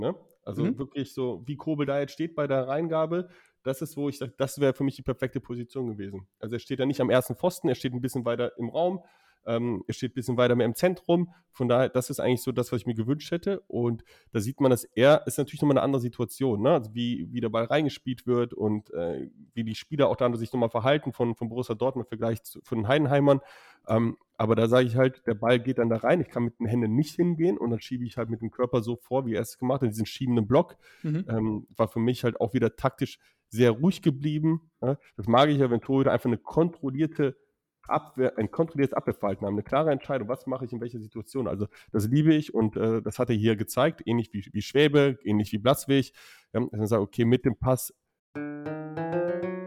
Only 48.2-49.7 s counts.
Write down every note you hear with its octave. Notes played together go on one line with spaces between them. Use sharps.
D3
D#3
E3
F3
F#3
F#3